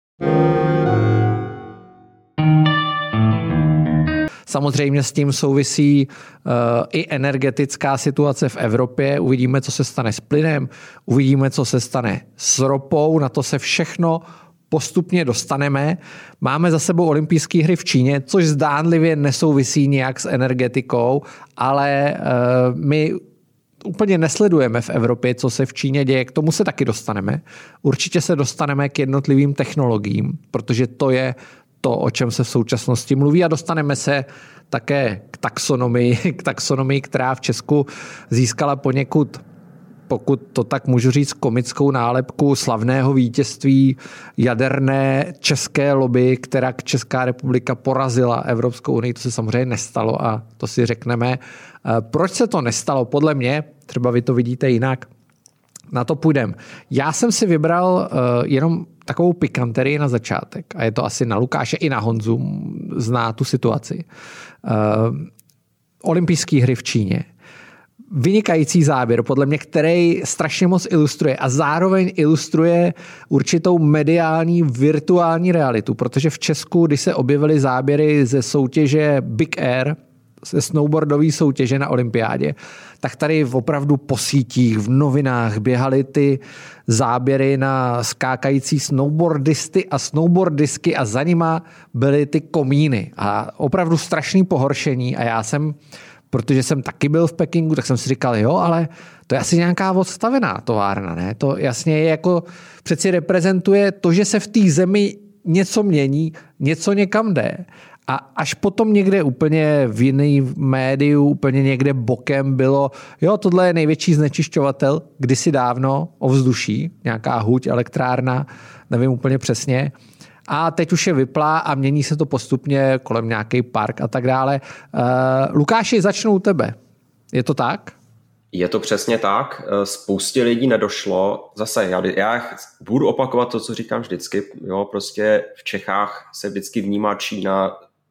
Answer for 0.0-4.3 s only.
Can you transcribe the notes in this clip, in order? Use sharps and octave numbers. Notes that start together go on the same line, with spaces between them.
C#2 D#3 F3
F#1 D#3
A2 F#5
D#3
D5
A2
E3
D#2
D#2
D#4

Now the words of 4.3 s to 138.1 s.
Samozřejmě s tím souvisí uh, i energetická situace v Evropě. Uvidíme, co se stane s plynem, uvidíme, co se stane s ropou. Na to se všechno postupně dostaneme. Máme za sebou olympijské hry v Číně, což zdánlivě nesouvisí nějak s energetikou, ale uh, my úplně nesledujeme v Evropě, co se v Číně děje. K tomu se taky dostaneme. Určitě se dostaneme k jednotlivým technologiím, protože to je to, o čem se v současnosti mluví a dostaneme se také k taxonomii, k taxonomii, která v Česku získala poněkud pokud to tak můžu říct, komickou nálepku slavného vítězství jaderné české lobby, která Česká republika porazila Evropskou unii. To se samozřejmě nestalo a to si řekneme. Eh, proč se to nestalo? Podle mě, třeba vy to vidíte jinak, na to půjdem. Já jsem si vybral uh, jenom takovou pikanterii na začátek a je to asi na Lukáše i na Honzu, zná tu situaci. Uh, olympijské hry v Číně vynikající záběr, podle mě, který strašně moc ilustruje a zároveň ilustruje určitou mediální virtuální realitu, protože v Česku, když se objevily záběry ze soutěže Big Air, ze snowboardové soutěže na olympiádě, tak tady opravdu po sítích, v novinách běhaly ty záběry na skákající snowboardisty a snowboardisky a za nima byly ty komíny. A opravdu strašný pohoršení a já jsem protože jsem taky byl v Pekingu, tak jsem si říkal, jo, ale to je asi nějaká odstavená továrna, ne? To jasně je jako, přeci reprezentuje to, že se v té zemi něco mění, něco někam jde. A až potom někde úplně v jiný médiu, úplně někde bokem bylo, jo, tohle je největší znečišťovatel kdysi dávno ovzduší, nějaká huť, elektrárna, nevím úplně přesně a teď už je vyplá a mění se to postupně kolem nějaký park a tak dále. Uh, Lukáši, začnu u tebe. Je to tak? Je to přesně tak. Eh, spoustě lidí nedošlo. Zase, já, já budu opakovat to, co říkám vždycky. Jo, prostě v Čechách se vždycky vnímá Čína